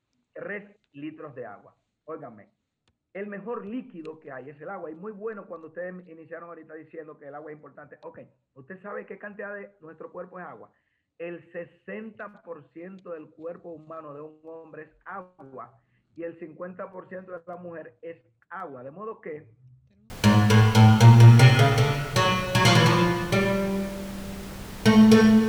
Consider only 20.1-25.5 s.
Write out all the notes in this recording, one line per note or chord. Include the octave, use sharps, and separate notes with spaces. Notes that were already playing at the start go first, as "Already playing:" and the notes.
G#2
A2
A2
A#2
A#2
C3
C#3
D3
F#3
F#3
F3
E3
F3
G3
A3
A3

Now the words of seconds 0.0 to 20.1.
tres litros de agua. Óigame, el mejor líquido que hay es el agua. Y muy bueno cuando ustedes iniciaron ahorita diciendo que el agua es importante. Ok, usted sabe qué cantidad de nuestro cuerpo es agua. El 60% del cuerpo humano de un hombre es agua y el 50% de la mujer es agua. De modo que